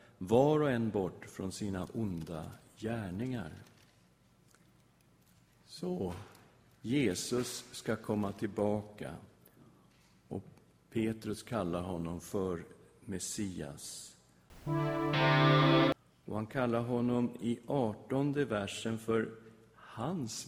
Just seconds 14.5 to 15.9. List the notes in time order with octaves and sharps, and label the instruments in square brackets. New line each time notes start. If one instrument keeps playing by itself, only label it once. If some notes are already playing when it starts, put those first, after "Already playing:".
[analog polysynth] D3 E4 D5
[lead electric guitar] C3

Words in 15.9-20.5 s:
Och han kallar honom i artonde versen för hans